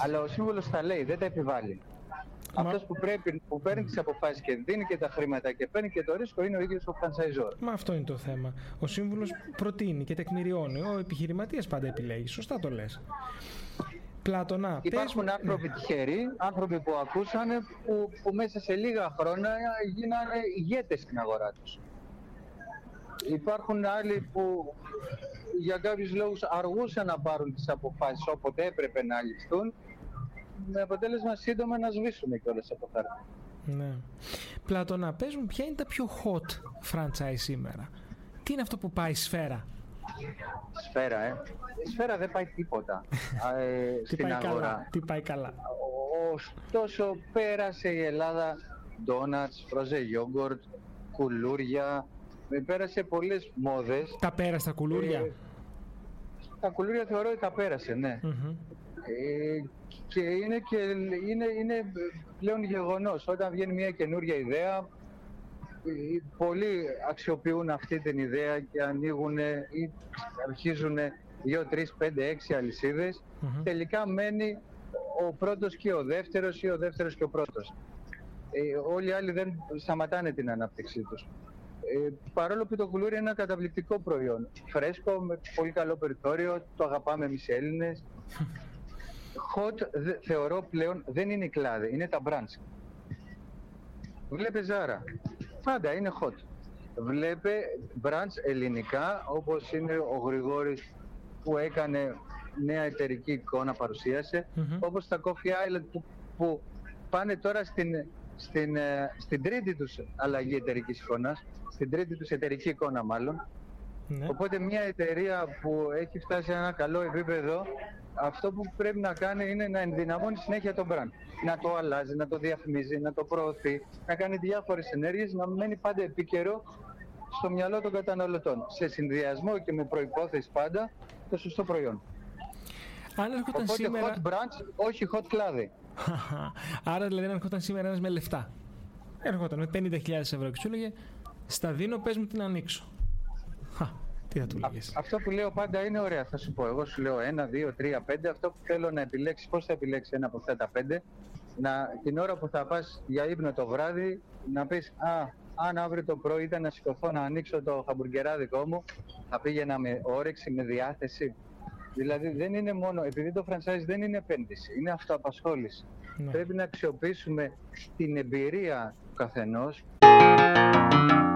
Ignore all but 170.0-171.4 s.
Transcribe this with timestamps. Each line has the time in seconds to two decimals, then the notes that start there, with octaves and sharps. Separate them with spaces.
170.02 A#2 G#4
170.20 F3
170.38 F3
170.55 A#2
170.73 F2
170.91 D3
171.09 F2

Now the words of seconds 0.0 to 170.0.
Αλλά ο σύμβουλος τα λέει, δεν τα επιβάλλει. Μα- Αυτός που, πρέπει, που παίρνει τις αποφάσεις και δίνει και τα χρήματα και παίρνει και το ρίσκο είναι ο ίδιος ο franchisor. Μα αυτό είναι το θέμα. Ο σύμβουλος προτείνει και τεκμηριώνει. Ο επιχειρηματίας πάντα επιλέγει. Σωστά το λες. Πλάτωνα. πες Υπάρχουν μου- άνθρωποι τυχεροί, άνθρωποι που ακούσανε, που, που μέσα σε λίγα χρόνια γίνανε ηγέτες στην αγορά τους. Υπάρχουν άλλοι που για κάποιους λόγους αργούσαν να πάρουν τις αποφάσεις όποτε έπρεπε να ληφθούν, με αποτέλεσμα σύντομα να σβήσουν κιόλας από τα χαρτιά. Ναι. Πλάτωνα, πες μου ποια είναι τα πιο hot franchise σήμερα; Τι είναι αυτό που πάει σφαίρα; Σφαίρα, ε. Η σφαίρα δεν πάει τίποτα α, ε, Τι στην πάει αγορά. καλά. Τι πάει καλά. Ωστόσο πέρασε η Ελλάδα ντόνατς, φρόζε γιόγκορτ, κουλούρια, ε, πέρασε πολλές μόδες. Τα πέρα στα κουλούρια; Ε, τα κουλούρια θεωρώ ότι τα πέρασε, ναι. Μμμ. Ε, και είναι, και είναι, είναι πλέον γεγονός. Όταν βγαίνει μια καινούρια ιδέα, ε, πολλοί αξιοποιούν αυτή την ιδέα και ανοίγουν ή αρχίζουν 2, 3, 5, 6 αλυσίδες. Μμμ. Τελικά μένει ο πρώτος και ο δεύτερος ή ο δεύτερος και ο πρώτος. Ε, όλοι οι άλλοι δεν σταματάνε την ανάπτυξή τους. Ε, παρόλο που το κουλούρι είναι ένα καταπληκτικό προϊόν. Φρέσκο, με πολύ καλό περιθώριο, το αγαπάμε εμείς οι Έλληνες. Hot δε- θεωρώ πλέον δεν είναι η κλάδη, είναι τα branch. Βλέπε Ζάρα. Πάντα είναι hot. Βλέπε branch ελληνικά, όπως είναι ο Γρηγόρης που έκανε νέα εταιρική εικόνα, παρουσίασε, Μμμ. όπως τα Coffee Island που, που πάνε τώρα στην, στην, ε, στην τρίτη τους αλλαγή εταιρικής εικόνας, στην τρίτη τους εταιρική εικόνα μάλλον, Ναι. Οπότε μια εταιρεία που έχει φτάσει σε ένα καλό επίπεδο, αυτό που πρέπει να κάνει είναι να ενδυναμώνει συνέχεια τον brand. Να το αλλάζει, να το διαφημίζει, να το προωθεί, να κάνει διάφορες ενέργειες, να μένει πάντα επίκαιρο στο μυαλό των καταναλωτών. Σε συνδυασμό και με προϋπόθεση πάντα το σωστό προϊόν. Αν έρχονταν Οπότε σήμερα. hot branch, όχι hot κλάδι. Άρα δηλαδή αν έρχονταν σήμερα ένας με λεφτά. Έρχονταν με 50.000 ευρώ και σου έλεγε Στα δίνω, πες μου τι να ανοίξω. Χα, Τι θα του λέγες. Αυτό που λέω πάντα είναι ωραία. Θα σου πω. Εγώ σου λέω ένα, δύο, τρία, πέντε. Αυτό που θέλω να επιλέξεις, πώς θα επιλέξεις ένα από αυτά τα πέντε; Να, την ώρα που θα πας για ύπνο το βράδυ, να πεις Α, αν αύριο το πρωί ήταν να σηκωθώ να ανοίξω το χαμπουργκεράδικο μου, θα πήγαινα με όρεξη, με διάθεση. Δηλαδή δεν είναι μόνο, επειδή το franchise δεν είναι επένδυση, είναι αυτοαπασχόληση. Ναι. Πρέπει να αξιοποιήσουμε την εμπειρία του καθενός,